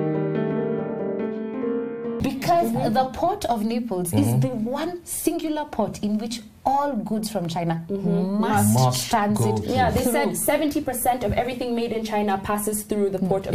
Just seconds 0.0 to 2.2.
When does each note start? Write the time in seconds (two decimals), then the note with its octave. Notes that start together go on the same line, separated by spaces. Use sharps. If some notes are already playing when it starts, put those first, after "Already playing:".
Already playing: D#3 G3 A3
0.15 G3
0.35 A3
0.51 A3
0.56 A#3
0.78 G3
0.89 A3
0.99 G3
1.19 A3
1.53 C4
1.62 A#3
2.04 A#3